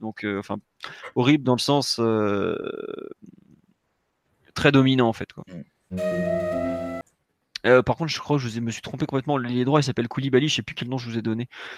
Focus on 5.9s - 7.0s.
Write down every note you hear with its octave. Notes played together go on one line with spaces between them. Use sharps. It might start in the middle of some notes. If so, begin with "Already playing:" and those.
Already playing: F#2
D#5
F3
E5
D#5
C4 E5